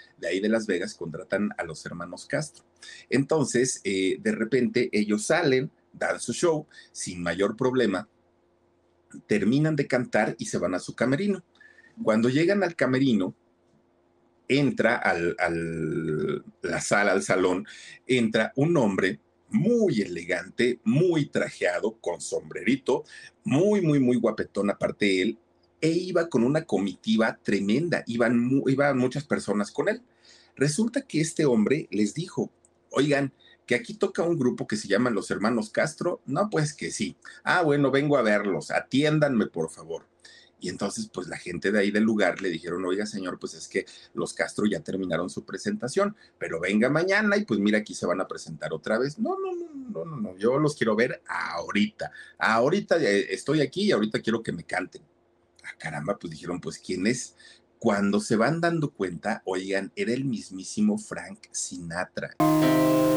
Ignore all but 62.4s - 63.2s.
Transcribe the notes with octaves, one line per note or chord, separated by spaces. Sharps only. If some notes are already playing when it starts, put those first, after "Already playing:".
Already playing: D#3 D#4 F4
C3 C4